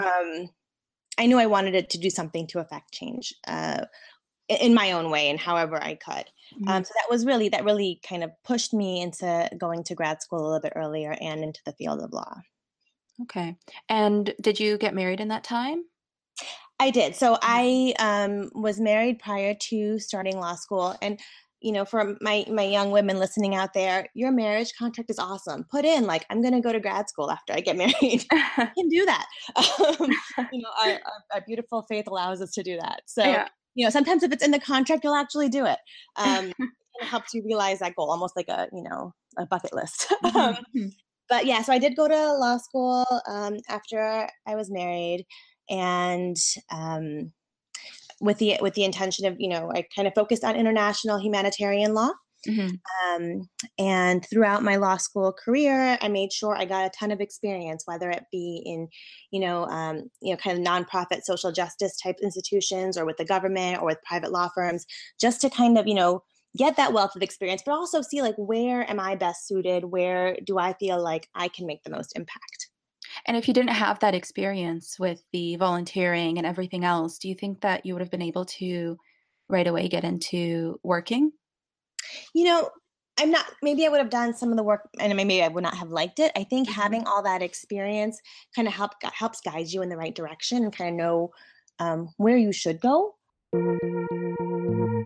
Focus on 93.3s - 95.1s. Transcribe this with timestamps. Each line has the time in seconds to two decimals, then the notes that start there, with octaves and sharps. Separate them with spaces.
93.53 F3 A#4
93.82 F3
94.11 F3
94.39 F3
94.68 A2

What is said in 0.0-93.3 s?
um, I knew I wanted it to do something to affect change. Uh, in my own way and however I could. Mm-hmm. Um, so that was really that really kind of pushed me into going to grad school a little bit earlier and into the field of law. Okay. And did you get married in that time? I did. So I um, was married prior to starting law school, and you know, for my my young women listening out there, your marriage contract is awesome. Put in like I'm going to go to grad school after I get married. you can do that. Um, you know, our, our, our, beautiful faith allows us to do that. So yeah. you know, sometimes if it's in the contract, you'll actually do it. Um, it helps you realize that goal, almost like a you know a bucket list. Um, mm-hmm. but yeah, so I did go to law school um, after I was married, and um, with the with the intention of you know I kind of focused on international humanitarian law. Mm-hmm. Um, and throughout my law school career, I made sure I got a ton of experience, whether it be in, you know, um, you know, kind of nonprofit social justice type institutions, or with the government, or with private law firms, just to kind of, you know, get that wealth of experience, but also see like where am I best suited? Where do I feel like I can make the most impact? And if you didn't have that experience with the volunteering and everything else, do you think that you would have been able to right away get into working? You know, I'm not, maybe I would have done some of the work and maybe I would not have liked it. I think mm-hmm. having all that experience kind of help, helps guide you in the right direction and kind of know um, where you should go.